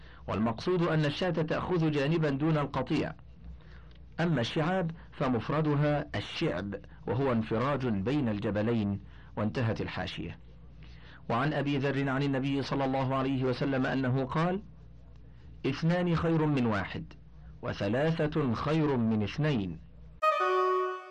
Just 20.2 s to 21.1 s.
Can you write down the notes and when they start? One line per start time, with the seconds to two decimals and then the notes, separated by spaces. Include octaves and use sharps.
20.23 D#5
20.31 D5
20.40 F#4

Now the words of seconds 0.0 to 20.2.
والمقصود أن الشاة تأخذ جانبا دون القطيع. أما الشعاب فمفردها الشعب وهو انفراج بين الجبلين وانتهت الحاشية. وعن أبي ذر عن النبي صلى الله عليه وسلم أنه قال اثنان خير من واحد وثلاثة خير من اثنين.